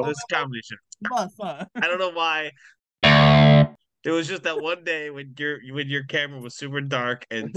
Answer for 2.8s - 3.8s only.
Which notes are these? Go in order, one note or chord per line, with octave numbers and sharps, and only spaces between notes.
D2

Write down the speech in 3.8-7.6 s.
It was just that one day when your when your camera was super dark, and